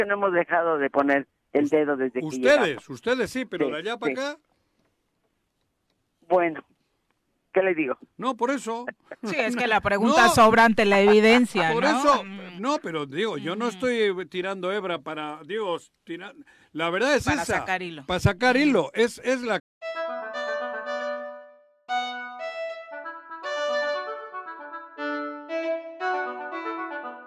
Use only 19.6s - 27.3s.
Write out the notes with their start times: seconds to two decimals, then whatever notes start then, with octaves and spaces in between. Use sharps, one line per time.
19.83 E5
19.96 E4
20.09 B3
20.22 A3
20.34 B3 D5
20.47 A3
20.60 B3
20.73 A3
20.86 B3 D5
21.89 B3 F#5
22.40 E5
22.92 D4
23.05 E4
23.31 E4
23.43 F#4 D5
23.56 D4
23.69 B3
23.82 D4
23.95 F#4
24.08 A4
24.21 A4
24.33 F#4
24.47 E4
24.60 D4
24.72 E4
24.98 D4 A4
25.49 E4
26.01 E4 F#4
26.13 D4
26.26 B3
26.39 D4
26.52 E4 F#4
26.65 A4
26.78 F#4
26.91 D4
27.04 B3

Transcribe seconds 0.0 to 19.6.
no hemos dejado de poner el dedo desde que llegamos. Ustedes, ustedes sí, pero Sí, de allá para sí. acá, bueno qué le digo no, por eso. Sí, es que la pregunta No. sobra ante la evidencia, Por ¿no? eso, Mm. no, pero digo, yo no estoy tirando hebra para, digo, tira- la verdad es Para esa. sacar hilo. Para sacar hilo, es, es la